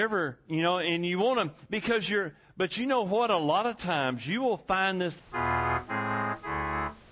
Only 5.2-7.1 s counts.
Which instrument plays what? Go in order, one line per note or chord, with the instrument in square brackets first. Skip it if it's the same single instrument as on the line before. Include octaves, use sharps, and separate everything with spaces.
[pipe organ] E2 B2 B3 F4 G#4
A2 G#3 C4 G#4
D2 D3 A3 E4 G#4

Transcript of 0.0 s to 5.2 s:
ever, you know, and you want to, because you're, but you know what? A lot of times you will find this